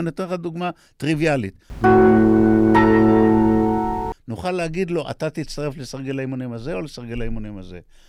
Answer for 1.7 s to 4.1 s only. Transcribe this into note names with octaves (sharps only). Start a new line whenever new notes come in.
A2 F#4
A4 A5 A#5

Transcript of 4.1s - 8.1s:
נוכל להגיד לו, אתה תצטרף לסרגל האימונים הזה או לסרגל האימונים הזה.